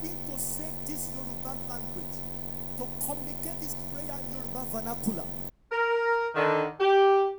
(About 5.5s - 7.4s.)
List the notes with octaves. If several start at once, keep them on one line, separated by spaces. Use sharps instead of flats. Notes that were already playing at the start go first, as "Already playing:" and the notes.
A#4
D3 D#3
G4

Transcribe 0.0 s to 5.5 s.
me to say this Yoruba language, to communicate this prayer in Yoruba vernacular.